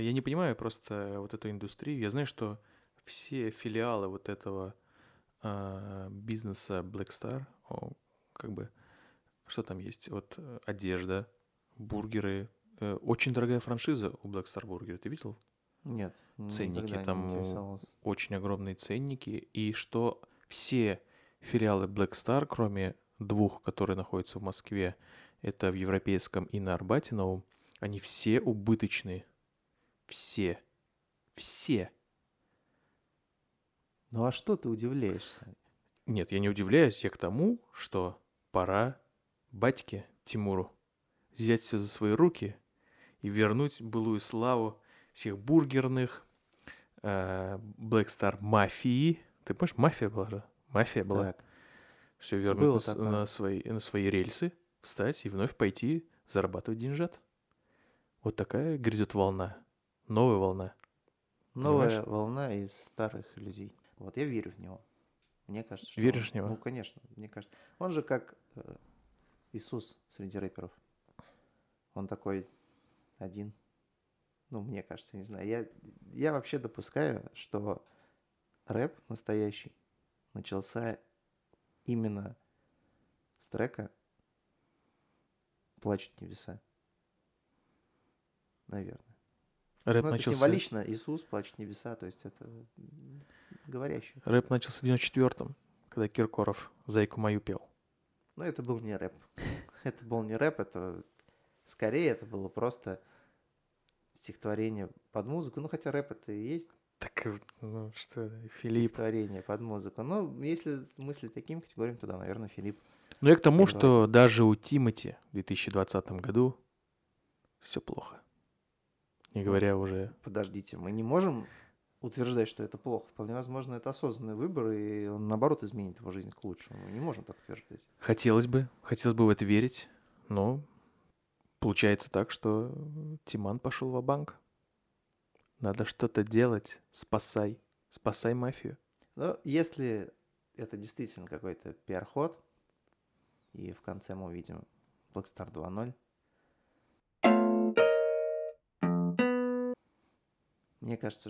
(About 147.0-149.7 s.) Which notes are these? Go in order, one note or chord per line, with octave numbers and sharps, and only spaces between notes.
A3 B3 F4 C#5 E5 F5
A#4 C#5 D#5
F2
B3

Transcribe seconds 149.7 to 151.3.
мне кажется,